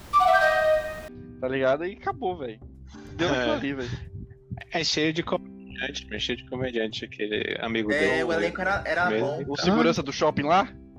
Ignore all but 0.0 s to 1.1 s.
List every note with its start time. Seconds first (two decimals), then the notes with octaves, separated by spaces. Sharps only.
0.13 D6
0.20 F#5
0.27 E5
0.33 G6
0.40 D#5